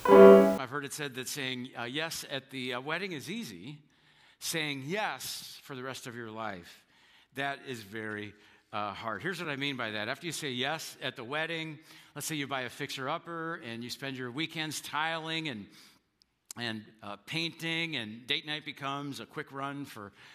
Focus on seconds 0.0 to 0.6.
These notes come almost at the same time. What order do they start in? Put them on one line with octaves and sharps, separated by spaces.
B4 G3 C#4 E4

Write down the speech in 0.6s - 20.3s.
I've heard it said that saying uh, yes at the uh, wedding is easy, saying yes for the rest of your life, that is very uh, hard. Here's what I mean by that. After you say yes at the wedding, let's say you buy a fixer upper and you spend your weekends tiling and and uh, painting, and date night becomes a quick run for